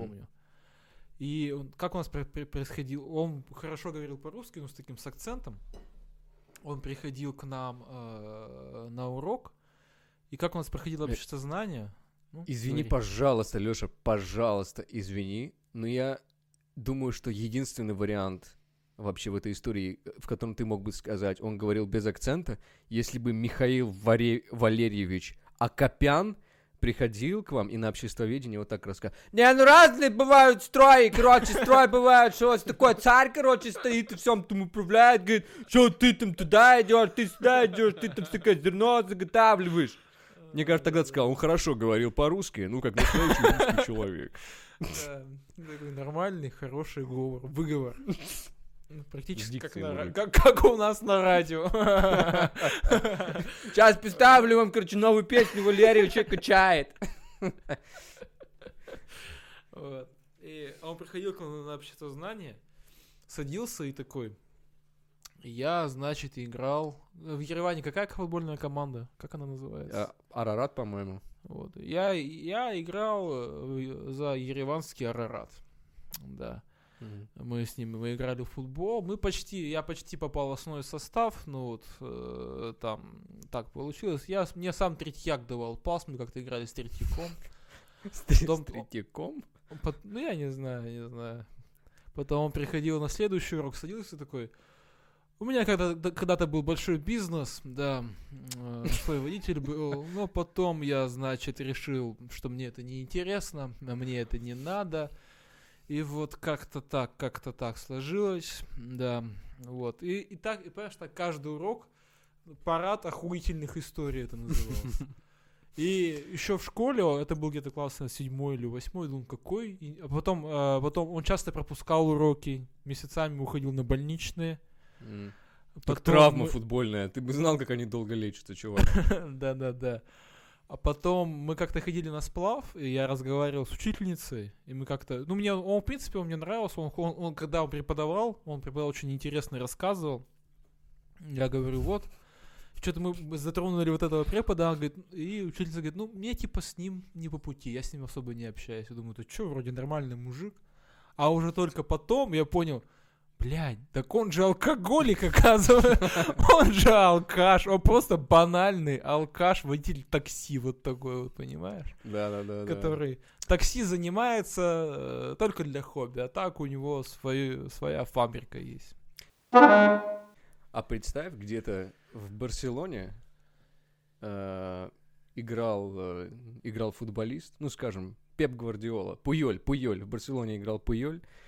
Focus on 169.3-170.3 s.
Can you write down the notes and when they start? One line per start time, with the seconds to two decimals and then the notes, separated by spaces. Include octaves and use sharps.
169.54 B3
169.60 D4
169.67 G#3